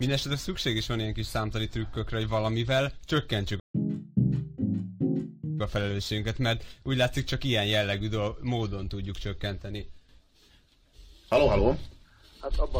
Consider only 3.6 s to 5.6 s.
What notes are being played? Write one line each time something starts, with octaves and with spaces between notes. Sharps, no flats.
C#3 E3 G#3
C2 C3 D#3
G#2 F#3 C4
C#3 E3 A3 C4 F#4
D#3